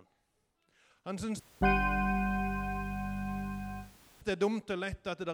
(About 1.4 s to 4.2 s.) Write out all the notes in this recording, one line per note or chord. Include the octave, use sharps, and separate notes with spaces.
G1 G3 F#5 C6 G6 D#7